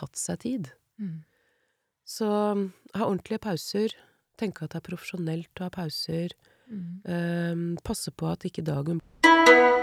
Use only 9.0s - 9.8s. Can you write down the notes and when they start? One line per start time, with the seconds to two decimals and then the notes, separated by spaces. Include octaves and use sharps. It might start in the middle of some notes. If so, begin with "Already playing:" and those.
9.24 E4
9.46 B3